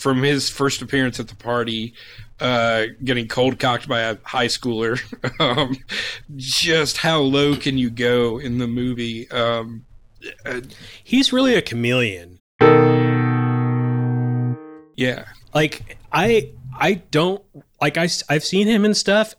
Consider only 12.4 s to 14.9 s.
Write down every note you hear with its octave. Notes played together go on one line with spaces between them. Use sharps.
B2 D#3 A4